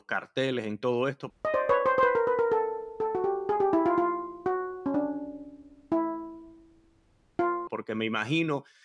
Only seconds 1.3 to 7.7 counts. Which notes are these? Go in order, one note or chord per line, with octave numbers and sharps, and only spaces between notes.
D#5
C5 D5
B4 C#5
C5
C5
B4
A#4
B4
A#4
A4
A4
F#4
G4
G#4
G4
E4
F4
F4
F#4
C#4
D4
E4
F4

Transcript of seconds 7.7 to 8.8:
Porque me imagino